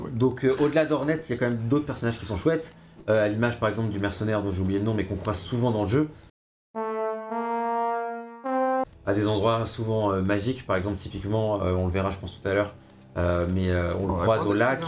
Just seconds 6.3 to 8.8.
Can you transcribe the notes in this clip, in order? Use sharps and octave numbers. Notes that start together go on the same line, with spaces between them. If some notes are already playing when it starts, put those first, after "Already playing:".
A3
A#3
C4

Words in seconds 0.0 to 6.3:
donc euh, au-delà d'Hornet, il y a quand même d'autres personnages qui sont chouettes. Euh, à l'image par exemple du mercenaire dont j'ai oublié le nom, mais qu'on croise souvent dans le jeu,